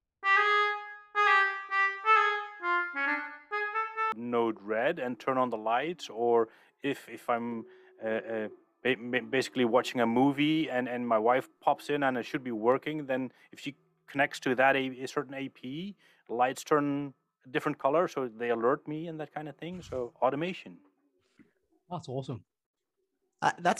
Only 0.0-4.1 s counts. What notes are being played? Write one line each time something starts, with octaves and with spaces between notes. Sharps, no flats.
G4
G#4
G#4
G4
G4
A4
G#4
F4
C#4
D4
G#4
A4
A4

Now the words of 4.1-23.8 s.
Node Red and turn on the lights, or if if I'm uh, uh, basically watching a movie and and my wife pops in and it should be working, then if she connects to that a, a certain AP, lights turn a different color, so they alert me and that kind of thing. So automation. That's awesome. Uh, that